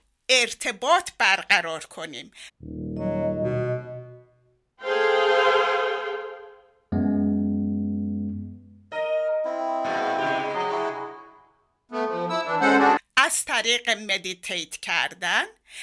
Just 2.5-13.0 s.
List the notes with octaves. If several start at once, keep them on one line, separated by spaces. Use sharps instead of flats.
D#1
F#3 D#5
B2
G#4 A4 C5 F5 G5
F#2 G#3 B3
A#4 D#5
C4 E4
A#2 G#3 B3
C3 G#3 G4
F#3 D#5
E4 F#4 G#4
A3 B3
F3
E4 E6
E3 D4
G#3 C#4 A4 C5 F#5
D4 F#4 G#4 D5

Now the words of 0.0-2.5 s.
ارتباط برقرار کنیم.